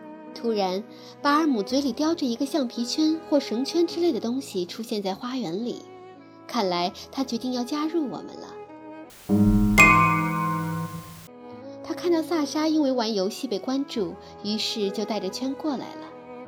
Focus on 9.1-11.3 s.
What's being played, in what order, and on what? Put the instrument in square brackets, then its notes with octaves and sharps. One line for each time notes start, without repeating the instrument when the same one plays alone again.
[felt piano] G#2 [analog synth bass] G3
[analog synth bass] D#1
[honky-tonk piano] G#2 D6 C#7 [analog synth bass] E3 [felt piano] C6 [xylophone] C7 D#7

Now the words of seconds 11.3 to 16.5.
他看到萨莎因为玩游戏被关注，于是就带着圈过来了。